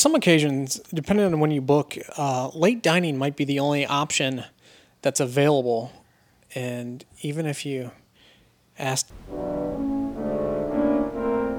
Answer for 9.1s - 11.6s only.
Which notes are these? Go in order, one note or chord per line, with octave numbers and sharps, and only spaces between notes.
G2 B2 D3 E3 F#3 G3
A2 C#4
D2 G#2 D3 A3
D2 A2 A#3 C#4 D4
A#2 A3 C4 E4 A#4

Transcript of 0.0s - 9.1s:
some occasions, depending on when you book, uh, late dining might be the only option that's available. And even if you asked